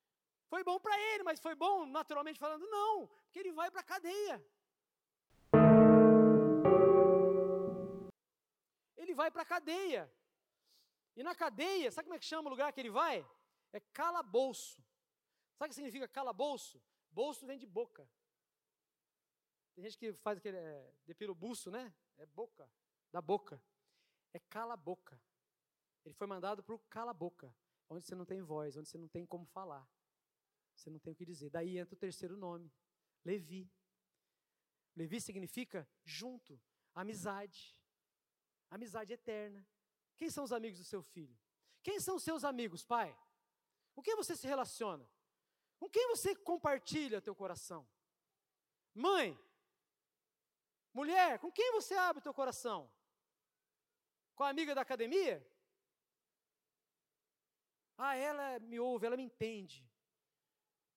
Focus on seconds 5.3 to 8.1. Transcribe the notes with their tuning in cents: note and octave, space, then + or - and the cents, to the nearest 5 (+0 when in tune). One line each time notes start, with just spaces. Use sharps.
D#3 +0 A3 +0
F#3 -25 G4 +0 C#5 +0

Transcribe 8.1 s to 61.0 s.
Ele vai para a cadeia. E na cadeia, sabe como é que chama o lugar que ele vai? É calabouço. Sabe o que significa calabouço? Bolso vem de boca. Tem gente que faz aquele, é, depila o buço, né? É boca, da boca. É cala-boca. Ele foi mandado para o cala-boca, onde você não tem voz, onde você não tem como falar. Você não tem o que dizer. Daí entra o terceiro nome, Levi. Levi significa junto, amizade. Amizade eterna. Quem são os amigos do seu filho? Quem são os seus amigos, pai? Com quem você se relaciona? Com quem você compartilha teu coração? Mãe, mulher, com quem você abre teu coração? Com a amiga da academia? Ah, ela me ouve, ela me entende.